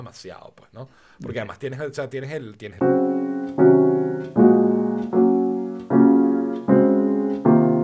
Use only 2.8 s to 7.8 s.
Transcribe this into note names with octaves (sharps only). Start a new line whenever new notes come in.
C#3 F#3 C4 F#4
C3 D#3 F#3 C#4 F#4
A#2 F3 G#3 D#4 F#4
F#3 A#3 C#4
C#3 F#3 A#3 C#4 F4
C#3 G#3 C4 F#4
C3 D#3 A#3 F4